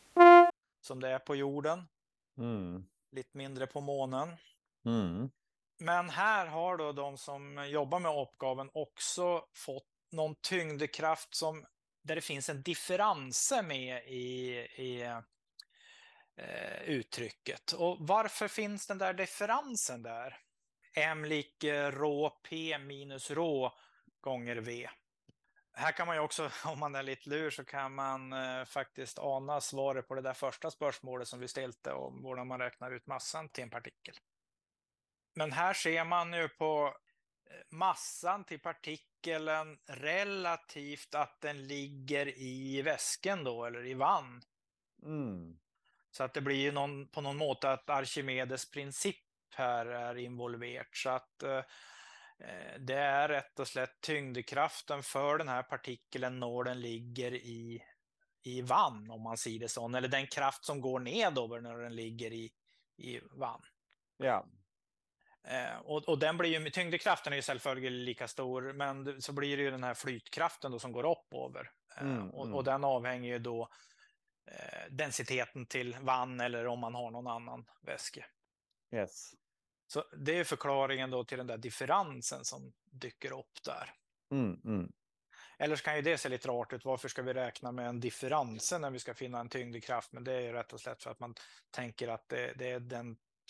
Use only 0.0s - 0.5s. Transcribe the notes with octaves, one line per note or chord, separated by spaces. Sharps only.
F4